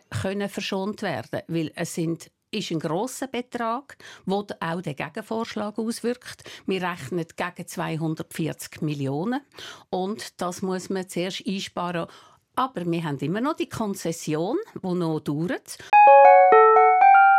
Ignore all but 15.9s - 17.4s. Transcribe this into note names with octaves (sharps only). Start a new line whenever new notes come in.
G#5
C#5
F#5
A4
F#5
G5
F6